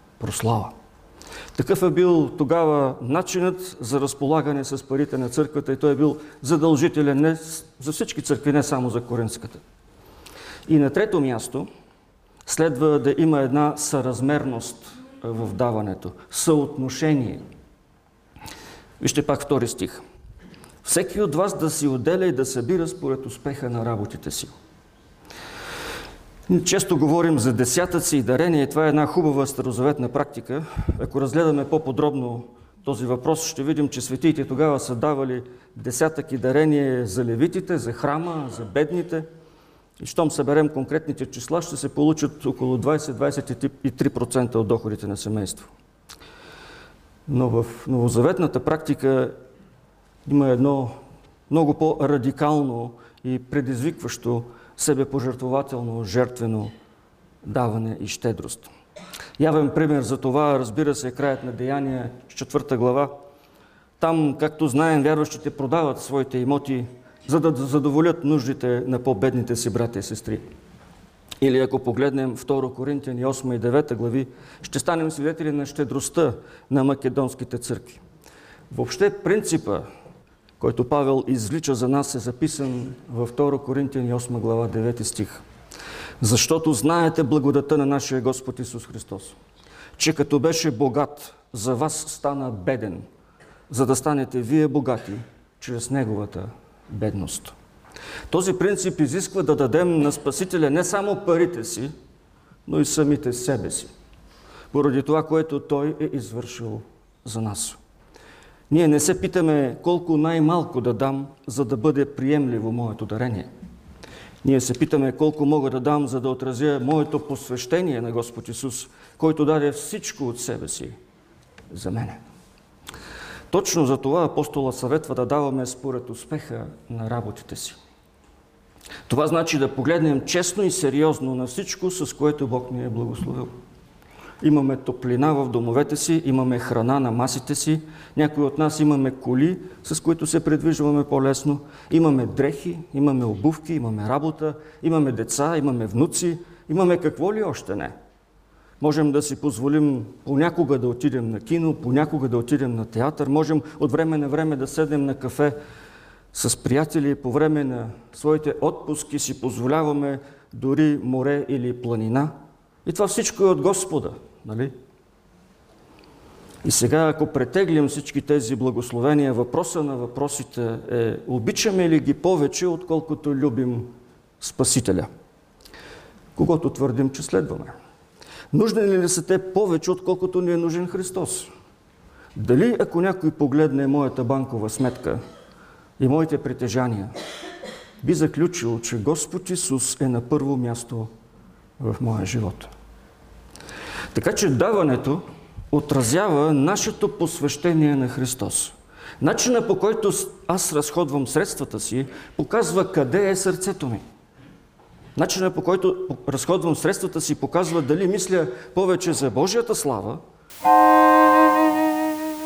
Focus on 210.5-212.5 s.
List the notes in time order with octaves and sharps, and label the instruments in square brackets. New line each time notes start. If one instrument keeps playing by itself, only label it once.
[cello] D#4 [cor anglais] C5 [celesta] F#5 A5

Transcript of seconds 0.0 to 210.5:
прослава. Такъв е бил тогава начинът за разполагане с парите на църквата и той е бил задължителен не за всички църкви, не само за Коринската. И на трето място следва да има една съразмерност в даването, съотношение. Вижте пак втори стих. Всеки от вас да си отделя и да събира според успеха на работите си. Често говорим за десятъци и дарения това е една хубава старозаветна практика. Ако разгледаме по-подробно този въпрос, ще видим, че светиите тогава са давали десятък и дарение за левитите, за храма, за бедните. И щом съберем конкретните числа, ще се получат около 20-23% от доходите на семейство. Но в новозаветната практика има едно много по-радикално и предизвикващо себепожертвователно, жертвено даване и щедрост. Явен пример за това, разбира се, е краят на Деяния, четвърта глава. Там, както знаем, вярващите продават своите имоти, за да задоволят нуждите на по-бедните си брати и сестри. Или ако погледнем 2 Коринтияни 8 и 9 глави, ще станем свидетели на щедростта на македонските църкви. Въобще принципа, който Павел извлича за нас, е записан във 2 Коринтияни 8 глава 9 стих. Защото знаете благодата на нашия Господ Исус Христос, че като беше богат, за вас стана беден, за да станете вие богати чрез Неговата бедност. Този принцип изисква да дадем на Спасителя не само парите си, но и самите себе си, поради това, което Той е извършил за нас. Ние не се питаме колко най-малко да дам, за да бъде приемливо моето дарение. Ние се питаме колко мога да дам, за да отразя моето посвещение на Господ Исус, който даде всичко от себе си за мене. Точно за това апостола съветва да даваме според успеха на работите си. Това значи да погледнем честно и сериозно на всичко, с което Бог ни е благословил. Имаме топлина в домовете си, имаме храна на масите си, някои от нас имаме коли, с които се придвижваме по-лесно, имаме дрехи, имаме обувки, имаме работа, имаме деца, имаме внуци, имаме какво ли още не. Можем да си позволим понякога да отидем на кино, понякога да отидем на театър, можем от време на време да седнем на кафе с приятели по време на своите отпуски си позволяваме дори море или планина. И това всичко е от Господа, нали? И сега, ако претеглим всички тези благословения, въпроса на въпросите е обичаме ли ги повече, отколкото любим Спасителя? Когато твърдим, че следваме. Нужни ли са те повече, отколкото ни е нужен Христос? Дали ако някой погледне моята банкова сметка и моите притежания, би заключил, че Господ Исус е на първо място в моя живот. Така че даването отразява нашето посвещение на Христос. Начина по който аз разходвам средствата си показва къде е сърцето ми. Начина по който разходвам средствата си показва дали мисля повече за Божията слава,